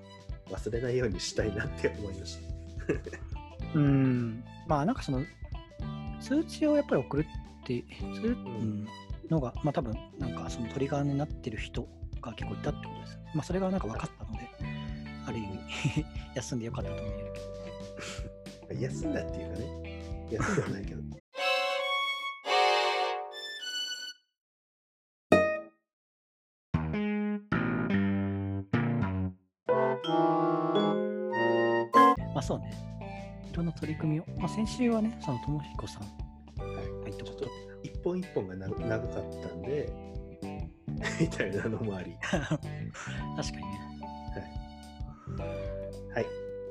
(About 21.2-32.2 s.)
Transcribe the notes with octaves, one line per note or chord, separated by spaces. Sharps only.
C5 C#5 F#5 E6
C#6
F#4 G#4 A#4 C5 D5 F#5
A6
F#6
D#5
D#2
G#3
A1 B2
G2 G3
A#2 D3 A#3
F#2
C3 A3 B4
D#3 E3 E4 F4 E5
G#3 F#4 C5
A#2 A#5
A#3 C#4 B4 F#5 C6 G#6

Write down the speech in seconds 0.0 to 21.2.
忘れないようにしたいなって思いました。うん、まあなんかその、通知をやっぱり送るって、する、うん、のが、まあ多分、なんかそのトリガーになってる人が結構いたってことです。まあそれがなんか分かったので、ある意味、休んでよかったとも言えるけど。休んだっていうかね、休んではないけど、